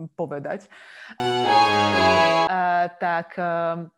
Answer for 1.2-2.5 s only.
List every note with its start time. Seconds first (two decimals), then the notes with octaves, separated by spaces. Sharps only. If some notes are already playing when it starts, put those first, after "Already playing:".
Already playing: B2 F#5
1.44 A2 D#4 G#4 C#5 G#5
1.68 G#2
1.92 F#2 E4 G#4 C#5 G#5
2.16 E3